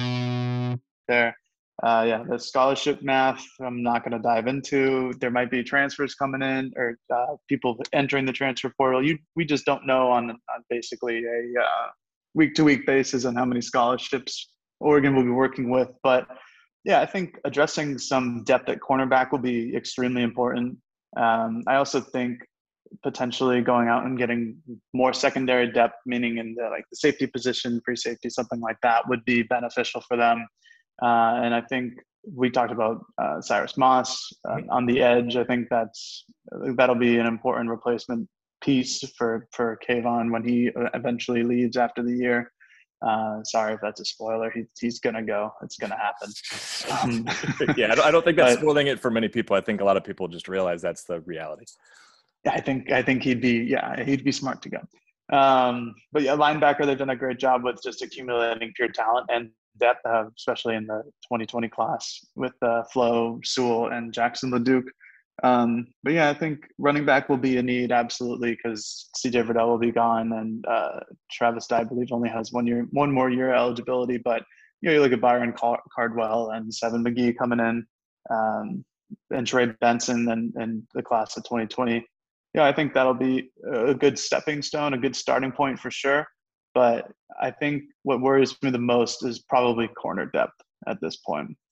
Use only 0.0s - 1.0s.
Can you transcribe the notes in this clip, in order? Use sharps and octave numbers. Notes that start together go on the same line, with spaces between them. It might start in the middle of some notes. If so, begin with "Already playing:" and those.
Already playing: B2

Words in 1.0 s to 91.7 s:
there. Uh, yeah, the scholarship math, I'm not going to dive into. There might be transfers coming in or uh, people entering the transfer portal. You, we just don't know on, on basically a week to week basis on how many scholarships Oregon will be working with. But yeah, I think addressing some depth at cornerback will be extremely important. Um, I also think potentially going out and getting more secondary depth, meaning in the like the safety position, free safety, something like that, would be beneficial for them. Uh, and I think we talked about uh, Cyrus Moss uh, on the edge. I think that's that'll be an important replacement piece for for Kayvon when he eventually leaves after the year. Uh, sorry if that's a spoiler. He, he's gonna go. It's gonna happen. Um, yeah, I don't, I don't think that's but, spoiling it for many people. I think a lot of people just realize that's the reality. I think I think he'd be yeah he'd be smart to go. Um, but yeah, linebacker they've done a great job with just accumulating pure talent and depth, uh, especially in the 2020 class with uh, Flo, Sewell, and Jackson LeDuc. Um, but yeah, I think running back will be a need absolutely because CJ Verdell will be gone and uh, Travis Dye, I believe, only has one year, one more year eligibility. But you know, you look at Byron Cardwell and Seven McGee coming in, um, and Trey Benson and, and the class of 2020. Yeah, I think that'll be a good stepping stone, a good starting point for sure. But I think what worries me the most is probably corner depth at this point.